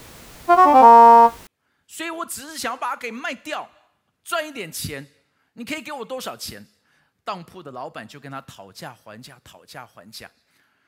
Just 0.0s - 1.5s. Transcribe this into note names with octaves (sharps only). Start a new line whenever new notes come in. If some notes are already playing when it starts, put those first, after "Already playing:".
F4
F#4
D4
C4
A#3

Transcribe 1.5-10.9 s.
所以我只是想要把它给卖掉，赚一点钱。你可以给我多少钱？”当铺的老板就跟他讨价还价，讨价还价。